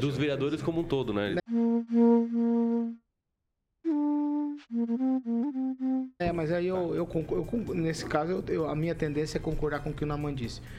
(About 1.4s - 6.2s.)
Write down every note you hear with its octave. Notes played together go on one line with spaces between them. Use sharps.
A#3
A#3
A#3
E4
D4
A#3
A#3
C4
A#3
D4
C4
C4